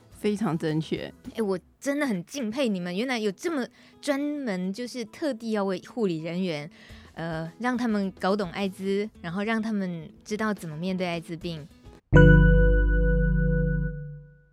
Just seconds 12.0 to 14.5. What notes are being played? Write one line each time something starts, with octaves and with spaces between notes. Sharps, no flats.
G1 D3 F3 B4 F#6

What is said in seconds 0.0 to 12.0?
非常正确。哎、欸，我真的很敬佩你们，原来有这么专门，就是特地要为护理人员，呃，让他们搞懂艾滋，然后让他们知道怎么面对艾滋病。